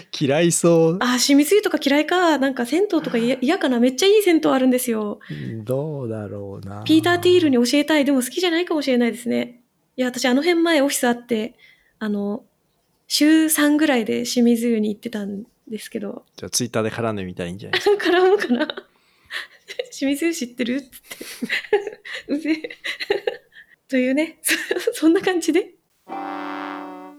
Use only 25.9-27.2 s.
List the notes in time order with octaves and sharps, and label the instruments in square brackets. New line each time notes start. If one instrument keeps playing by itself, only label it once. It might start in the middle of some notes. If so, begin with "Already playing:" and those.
[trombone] G2 [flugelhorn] F#3 [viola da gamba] D4 [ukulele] E4 G5